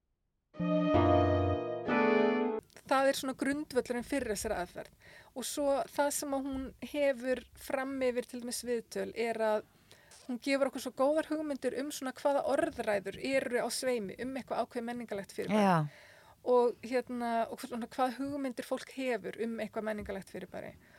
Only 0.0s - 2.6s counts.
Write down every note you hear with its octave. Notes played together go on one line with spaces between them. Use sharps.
F3 D4 D#5
F#2 A#2 E3 A#3
A3 B3 D4 G#4 A4 B4 D5